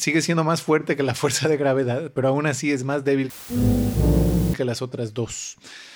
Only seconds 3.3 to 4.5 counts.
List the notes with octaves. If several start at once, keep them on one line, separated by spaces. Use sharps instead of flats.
A1 G#2 G3 B3
B1 E2 A2 D3 D#3 F3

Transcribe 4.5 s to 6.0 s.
que las otras dos.